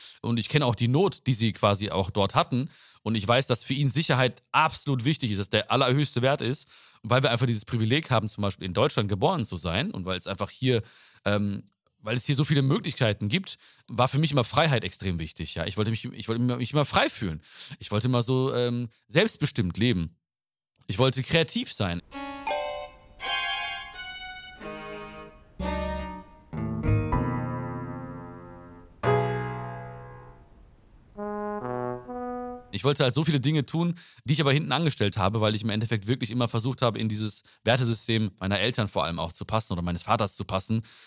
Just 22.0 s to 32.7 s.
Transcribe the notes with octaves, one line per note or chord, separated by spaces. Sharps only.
C#4 D4
C5 D5 F#5 G5 A5
F5 G5 G#5 C6 C#6 G6
F#5
D#3 G#3
C#2 F#3 D4 D#4
D#2 A2
A1 G#2 D#3 A#3 D#4
F2 B2 B5
B1 G#4
G#3
B2
B3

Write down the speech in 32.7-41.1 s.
Ich wollte halt so viele Dinge tun, die ich aber hinten angestellt habe, weil ich im Endeffekt wirklich immer versucht habe, in dieses Wertesystem meiner Eltern vor allem auch zu passen oder meines Vaters zu passen,